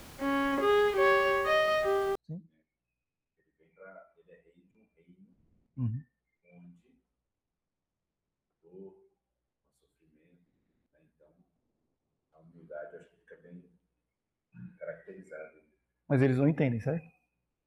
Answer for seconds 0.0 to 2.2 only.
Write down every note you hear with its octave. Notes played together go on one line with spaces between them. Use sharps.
C#4
G#4
G4 C#5
D#5
G4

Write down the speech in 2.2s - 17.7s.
Sim. Né? Ele, vem pra, ele é rei de um reino Uhum. onde a dor, o sofrimento, né? então a humildade eu acho que fica bem caracterizada. Mas eles não entendem, certo?